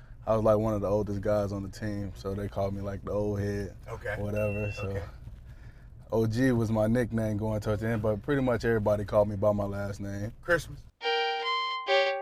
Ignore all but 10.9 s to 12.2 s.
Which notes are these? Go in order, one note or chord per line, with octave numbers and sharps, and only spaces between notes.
A#4 G5
C6
G4 C#5